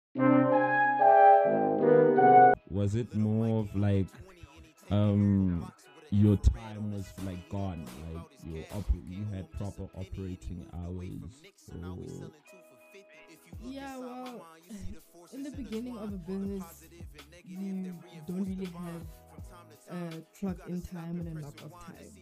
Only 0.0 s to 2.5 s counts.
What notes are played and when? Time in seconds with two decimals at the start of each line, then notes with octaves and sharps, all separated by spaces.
0.16 C3 C4 D4
0.52 G#5
1.00 G#4 D5 E5 G5
1.45 G#1
1.79 D#3 A#3 B3 G4
2.17 A#1 C3 A#3 G#4 F#5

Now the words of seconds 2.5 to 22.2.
Was it more of like um your time was like gone, like you oper- you had proper operating hours, or Yeah, well, in the beginning of a business, you don't really have a clock in time and a knock off time.